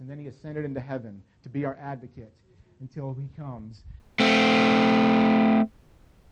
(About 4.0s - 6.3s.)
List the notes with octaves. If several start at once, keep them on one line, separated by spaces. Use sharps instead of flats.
A3 C4